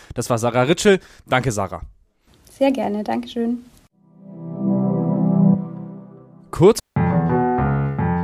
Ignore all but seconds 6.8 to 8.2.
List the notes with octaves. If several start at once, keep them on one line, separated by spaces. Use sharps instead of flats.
F2
E2
B2
C#2
F2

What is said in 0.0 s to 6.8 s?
Das war Sarah Ritschel. Danke, Sarah. Sehr gerne, Dankeschön. Kurz